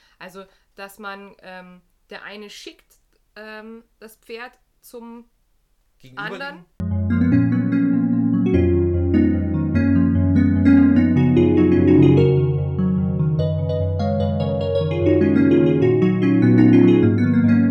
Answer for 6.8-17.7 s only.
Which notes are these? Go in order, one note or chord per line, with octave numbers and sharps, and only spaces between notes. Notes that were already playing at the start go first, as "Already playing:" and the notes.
Already playing: F#2 F3 G#3
F#2
F3 A#3
B3
A#2 A#3 C#4
F#3 B3
F#3 A#3 C#4
A#2
A#2
F#3
F#4
F2 C#4 F4
D#3
F2
G#3 B3 D#4
F2
D#3
F#2 A#3 C#4
F3
F#2
G#3 B3
F#2
A#3 C#4
F3
F#2 B3 D#4
C#3 D#4 F#4
F#2 F4 G#4
F#3 D#4 F#4
C#4 F4
F#2
D#4 F#4
C#3 F4 G#4
F2 F#4 A#4
D#3
F2
F#3
F2
D#3
F#2 B4 D#5
C#3
B4 D#5
F#2
G#3 C#5 F5
F#2 B4 D#5
C#3 A#4 C#5
F#2 A#4 C#5
A#4 C#5
D#3
F4 G#4
F#2 D#4 F#4
G#3 C#4 F4
A#3 C#4
F#2
F4 G#4
D#3
F4 G#4
A#2 D#4 F#4
F#3 D#4 F#4
F#3 C#4 F4
A#2 B3
A#2 B3 D#4
C#4 F4
F#3 F4 G#4
G#2 A#3
B3
D#3
A#3
G#2 A#3 C#4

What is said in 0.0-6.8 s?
Also, dass man ähm, der eine schickt ähm, das Pferd zum anderen